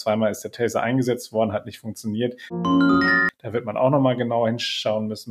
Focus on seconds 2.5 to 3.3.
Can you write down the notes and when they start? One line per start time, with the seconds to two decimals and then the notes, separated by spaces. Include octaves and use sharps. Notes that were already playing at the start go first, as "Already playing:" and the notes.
Already playing: F3 A#3
2.65 C#4 C6
2.81 F6
2.89 F#3 D#6
3.01 A#6
3.08 A6